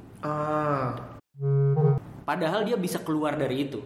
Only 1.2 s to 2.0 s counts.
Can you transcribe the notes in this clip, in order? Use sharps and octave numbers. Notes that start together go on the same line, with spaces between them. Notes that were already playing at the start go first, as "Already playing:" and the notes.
C#3
D#3
C#3